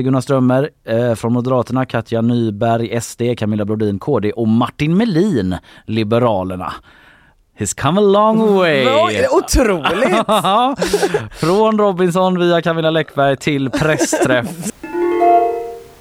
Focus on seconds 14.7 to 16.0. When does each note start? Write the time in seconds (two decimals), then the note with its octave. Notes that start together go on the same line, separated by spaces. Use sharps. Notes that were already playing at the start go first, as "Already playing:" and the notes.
14.83 D#4
14.93 F4
15.02 G4
15.12 A4
15.20 A#4 F5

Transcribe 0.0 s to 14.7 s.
Gunnar Strömmer eh, från Moderaterna, Katja Nyberg, SD, Camilla Brodin, KD och Martin Melin, Liberalerna. He's come a long way! Otroligt! Från Robinson via Camilla Läckberg till pressträff